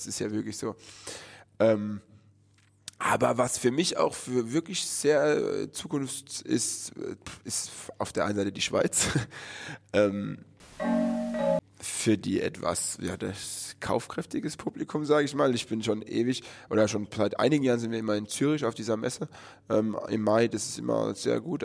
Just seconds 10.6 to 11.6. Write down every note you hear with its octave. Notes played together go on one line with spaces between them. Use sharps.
F#3 A#3 C#4 D#5
D#5
F3 C4 C#5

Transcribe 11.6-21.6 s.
für die etwas, ja, das kaufkräftiges Publikum, sage ich mal. Ich bin schon ewig oder schon seit einigen Jahren sind wir immer in Zürich auf dieser Messe. Ähm, Im Mai, das ist immer sehr gut.